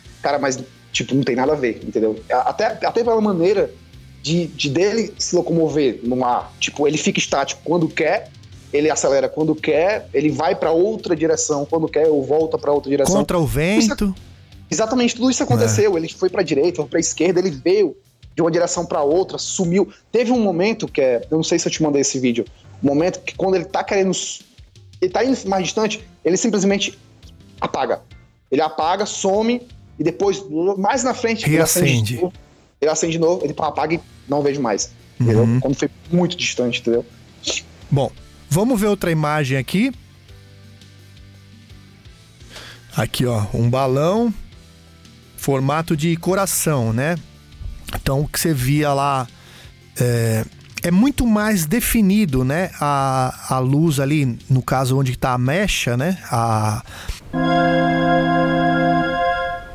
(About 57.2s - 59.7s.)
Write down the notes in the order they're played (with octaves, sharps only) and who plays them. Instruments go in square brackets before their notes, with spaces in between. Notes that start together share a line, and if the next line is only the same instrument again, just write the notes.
[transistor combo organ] E3 C4 [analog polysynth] C5 F5 G#6